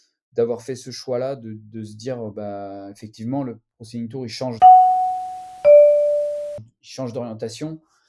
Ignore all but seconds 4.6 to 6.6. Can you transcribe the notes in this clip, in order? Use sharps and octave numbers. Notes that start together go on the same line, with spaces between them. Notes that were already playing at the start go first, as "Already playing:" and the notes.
F#5
D5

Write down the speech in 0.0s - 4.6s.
d'avoir fait ce choix-là, de, de, se dire, bah, effectivement, le Pro Tour, il change,